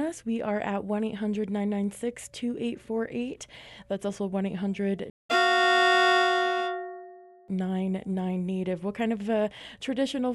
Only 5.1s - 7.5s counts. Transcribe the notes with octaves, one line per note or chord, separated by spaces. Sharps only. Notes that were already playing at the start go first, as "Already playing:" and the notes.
F#4 F5